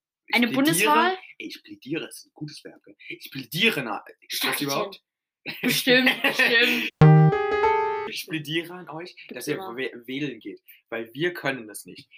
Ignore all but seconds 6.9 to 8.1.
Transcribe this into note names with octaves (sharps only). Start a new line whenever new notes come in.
D#3 G4
G#4
G#4
A4